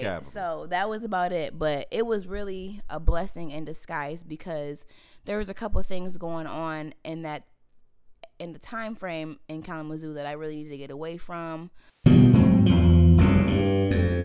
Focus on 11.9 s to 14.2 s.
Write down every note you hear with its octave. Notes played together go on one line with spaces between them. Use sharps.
B2 D#3 F3 G3
G#2 F#3 C4
E2 F3
F1 C2 F#2 C#3
G2
F2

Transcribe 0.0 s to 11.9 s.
capital. So that was about it. But it was really a blessing in disguise because there was a couple things going on in that in the time frame in Kalamazoo that I really needed to get away from